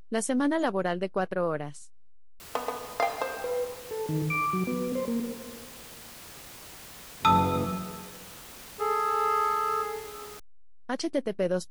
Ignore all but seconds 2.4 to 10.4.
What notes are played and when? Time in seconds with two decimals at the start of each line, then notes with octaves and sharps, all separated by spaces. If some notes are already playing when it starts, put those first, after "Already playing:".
2.55 B3
2.68 B3
3.00 F5 G5
3.21 C5
3.44 B4
3.91 A4
4.09 D#3
4.30 D6
4.53 F#3
4.67 B3
4.95 C5
5.08 A#3
7.25 F#1 E2 E3 A5 D#6 E6
8.79 G#4 A4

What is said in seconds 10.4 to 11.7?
http